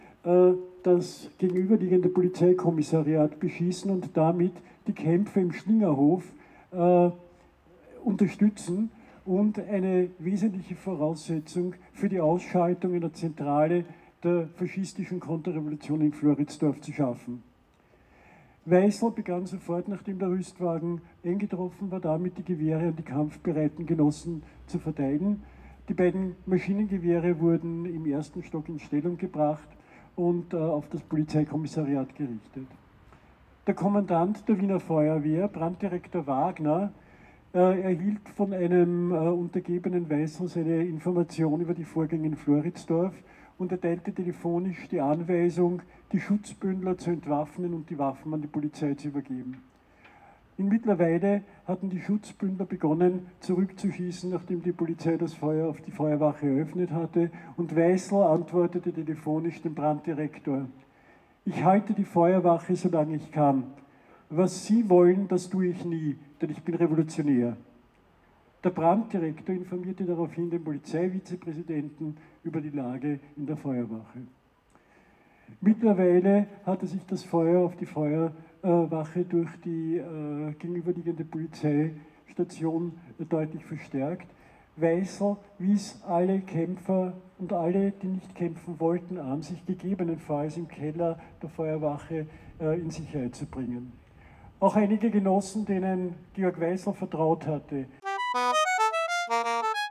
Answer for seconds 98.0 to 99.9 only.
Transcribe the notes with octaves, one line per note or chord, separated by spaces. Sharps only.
G4
B5
B3
D#5
F#5
A4
E5
F5
A#3
A#3
A4
G#5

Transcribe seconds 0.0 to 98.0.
äh, das gegenüberliegende Polizeikommissariat beschießen und damit die Kämpfe im Schlingerhof äh, unterstützen und eine wesentliche Voraussetzung für die Ausschaltung in der Zentrale der faschistischen Konterrevolution in Floridsdorf zu schaffen. Weißel begann sofort, nachdem der Rüstwagen eingetroffen war, damit die Gewehre an die kampfbereiten Genossen zu verteidigen. Die beiden Maschinengewehre wurden im ersten Stock in Stellung gebracht und äh, auf das Polizeikommissariat gerichtet. Der Kommandant der Wiener Feuerwehr, Branddirektor Wagner, erhielt von einem äh, untergebenen Weißel seine Information über die Vorgänge in Floridsdorf und erteilte telefonisch die Anweisung, die Schutzbündler zu entwaffnen und die Waffen an die Polizei zu übergeben. In Mittlerweile hatten die Schutzbündler begonnen zurückzuschießen, nachdem die Polizei das Feuer auf die Feuerwache eröffnet hatte, und Weißel antwortete telefonisch dem Branddirektor, ich halte die Feuerwache, solange ich kann. Was Sie wollen, das tue ich nie, denn ich bin Revolutionär. Der Branddirektor informierte daraufhin den Polizeivizepräsidenten über die Lage in der Feuerwache. Mittlerweile hatte sich das Feuer auf die Feuerwache durch die äh, gegenüberliegende Polizeistation deutlich verstärkt. Weißel wies alle Kämpfer und alle, die nicht kämpfen wollten, an, sich gegebenenfalls im Keller der Feuerwache äh, in Sicherheit zu bringen. Auch einige Genossen, denen Georg Weißel vertraut hatte,